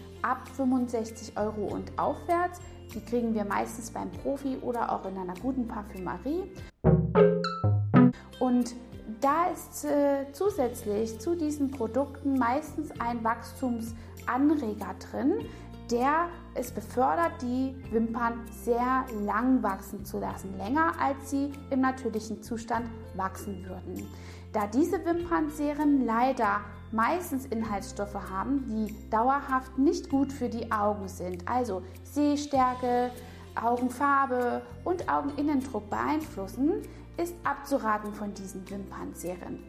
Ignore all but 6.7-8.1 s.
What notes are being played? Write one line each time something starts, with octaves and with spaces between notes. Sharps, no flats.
D2 B2 D#3 F3
F3 G#4 A4 C5
E6
G#2
C#3 F#3 B3